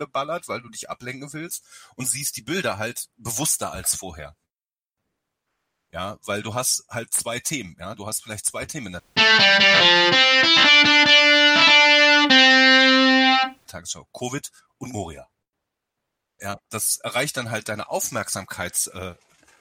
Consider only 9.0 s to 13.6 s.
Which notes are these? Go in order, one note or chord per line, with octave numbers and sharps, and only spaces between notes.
A3
G3
G3
E3
F3
C4
E4
C4
D4
D4
D4
E4
D4
C4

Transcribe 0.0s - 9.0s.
beballert, weil du dich ablenken willst und siehst die Bilder halt bewusster als vorher. Ja, weil du hast halt zwei Themen, ja, du hast vielleicht zwei Themen in der